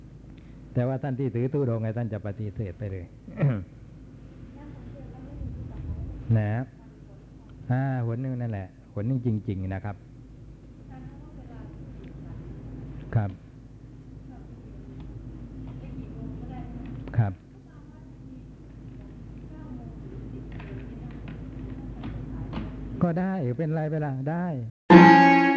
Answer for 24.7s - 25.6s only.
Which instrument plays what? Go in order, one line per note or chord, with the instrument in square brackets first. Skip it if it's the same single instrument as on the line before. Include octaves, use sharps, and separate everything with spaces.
[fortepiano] F3 [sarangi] C#4 [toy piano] E4 G#5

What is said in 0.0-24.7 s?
แต่ว่าท่านที่ถือตู้ดงไงท่านจะปฏิเสธไปเลยนะอ่าหนหนึ่งนั่นแหละหนหนึ่งจริง ๆ นะครับครับครับก็ได้เป็นไรไปล่ะได้